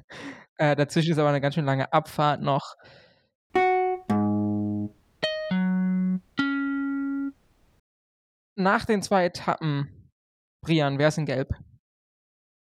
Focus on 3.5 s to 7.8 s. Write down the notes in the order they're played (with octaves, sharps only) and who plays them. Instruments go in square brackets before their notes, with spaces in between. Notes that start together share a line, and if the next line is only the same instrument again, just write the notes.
[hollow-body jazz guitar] F#4
G#2
[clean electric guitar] D#5
F#3
C#4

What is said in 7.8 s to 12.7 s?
Nach den zwei Etappen, Brian, wer ist in Gelb?